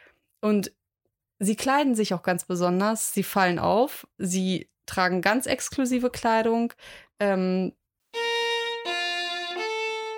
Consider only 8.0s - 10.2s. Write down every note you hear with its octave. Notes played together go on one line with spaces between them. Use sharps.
A#4
F4
A4